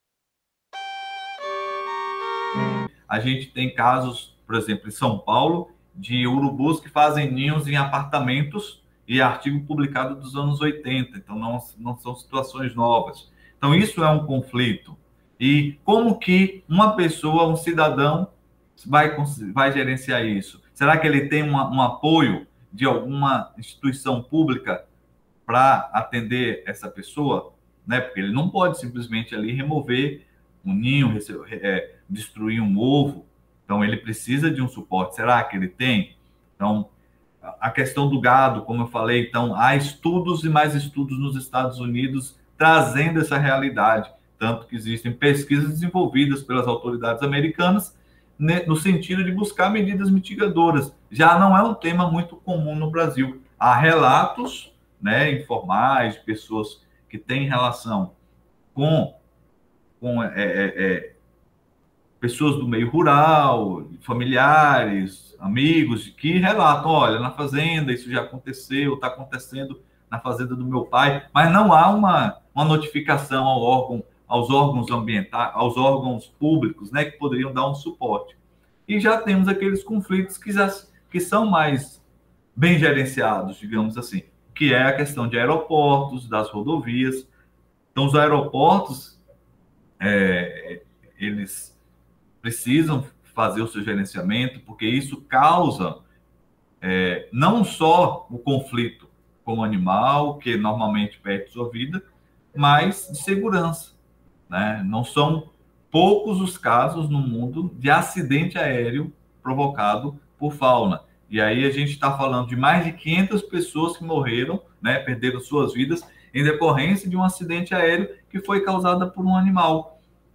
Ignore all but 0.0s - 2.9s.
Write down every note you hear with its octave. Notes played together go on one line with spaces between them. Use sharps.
G5
G4 D5 C#6
A#5
A#4
F#2 C3 G#3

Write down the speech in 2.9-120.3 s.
a gente tem casos, por exemplo, em São Paulo, de urubus que fazem ninhos em apartamentos e artigo publicado dos anos 80, então não, não são situações novas. Então isso é um conflito. E como que uma pessoa, um cidadão, vai, vai gerenciar isso? Será que ele tem uma, um apoio de alguma instituição pública para atender essa pessoa? Né? Porque ele não pode simplesmente ali remover um ninho, é, destruir um ovo. Então ele precisa de um suporte. Será que ele tem? Então a questão do gado, como eu falei, então há estudos e mais estudos nos Estados Unidos trazendo essa realidade tanto que existem pesquisas desenvolvidas pelas autoridades americanas no sentido de buscar medidas mitigadoras. Já não é um tema muito comum no Brasil. Há relatos né, informais de pessoas que têm relação com, com é, é, é, pessoas do meio rural, familiares, amigos, que relatam: olha, na fazenda isso já aconteceu, está acontecendo na fazenda do meu pai, mas não há uma, uma notificação ao órgão aos órgãos ambientais, aos órgãos públicos, né, que poderiam dar um suporte. E já temos aqueles conflitos que, já, que são mais bem gerenciados, digamos assim, que é a questão de aeroportos, das rodovias. Então, os aeroportos, é, eles precisam fazer o seu gerenciamento, porque isso causa é, não só o conflito com o animal, que normalmente perde sua vida, mas de segurança. Né? Não são poucos os casos no mundo de acidente aéreo provocado por fauna. E aí a gente está falando de mais de 500 pessoas que morreram, né, perderam suas vidas em decorrência de um acidente aéreo que foi causado por um animal.